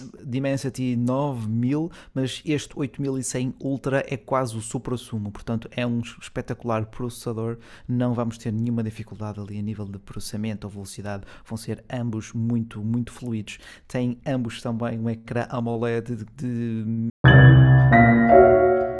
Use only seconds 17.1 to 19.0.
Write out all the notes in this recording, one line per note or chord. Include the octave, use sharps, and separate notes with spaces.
C2 G#6 A6 F#7
A#2 F5 A#6 B6
F#4 C#5 E5 F5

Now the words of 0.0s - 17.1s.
Dimensity 9000, mas este 8100 Ultra é quase o supra-sumo, portanto, é um espetacular processador. Não vamos ter nenhum nenhuma dificuldade ali a nível de processamento ou velocidade, vão ser ambos muito, muito fluidos. Tem ambos também um ecrã AMOLED de, de